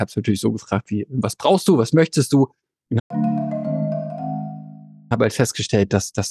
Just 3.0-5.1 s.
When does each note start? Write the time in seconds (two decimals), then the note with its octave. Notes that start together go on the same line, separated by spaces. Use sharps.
3.10 D3 F#3 A3 D4 F5
3.24 F5
3.38 E5
3.51 D#5
3.64 D#3 G#3 C4 D#5
3.92 E5
4.10 F5
4.18 D#3 G#3 C4 F#5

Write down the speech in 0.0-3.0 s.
habe es natürlich so gefragt, wie, was brauchst du, was möchtest du? Und